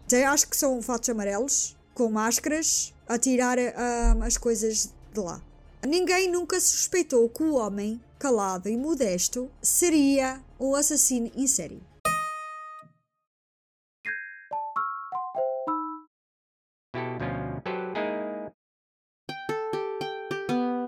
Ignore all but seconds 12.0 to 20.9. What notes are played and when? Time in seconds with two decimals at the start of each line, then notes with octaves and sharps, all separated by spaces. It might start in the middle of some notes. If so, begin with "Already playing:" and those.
12.05 D#5
14.05 G6 G#6 A#6 C7 D#7
14.51 D5 A5
14.76 C#6 E6 F6
15.12 F#5 C6
15.35 C5 E5 G5
15.67 D#4 B5 E6
16.94 B2 E4 G4 A4
17.20 D2 B2 F3 C#4 F4
17.66 F#3 G4 A4 B4 C5
17.95 G#3 A#3 D#4 E4 G#4
19.29 G5
19.49 A4
19.73 G4
20.01 G5
20.31 G4
20.49 B3